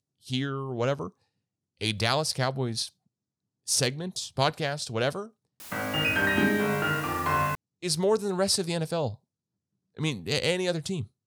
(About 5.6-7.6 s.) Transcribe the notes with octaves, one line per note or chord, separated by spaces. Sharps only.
G#1
D#3 F7
D#7
G2 G6
A#6
G#3 G6
G1
D#3 F6
F2 D6
G1 C6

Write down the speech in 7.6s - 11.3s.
is more than the rest of the NFL. I mean, any other team.